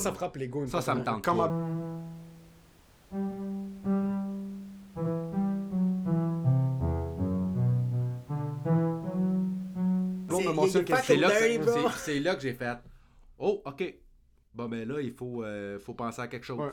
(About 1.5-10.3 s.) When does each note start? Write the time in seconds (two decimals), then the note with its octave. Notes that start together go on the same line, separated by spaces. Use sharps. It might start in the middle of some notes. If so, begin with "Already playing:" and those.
Already playing: E3
3.12 G3
3.86 G3
4.96 E3
5.33 G3
5.70 F#3
6.07 E3
6.44 C3
6.81 E2
7.18 F#2
7.55 B2
7.91 B2
8.28 D3
8.65 E3
9.02 F#3
9.76 F#3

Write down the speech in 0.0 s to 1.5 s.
ça frappe l'ego. une Ça, ça me tente pas.